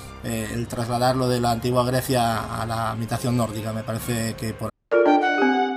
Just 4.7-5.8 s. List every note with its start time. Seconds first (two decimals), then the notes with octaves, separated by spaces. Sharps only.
4.92 F4 A4 A#4 D5
5.06 D4 D#5 G5
5.21 F#5
5.38 C4 G4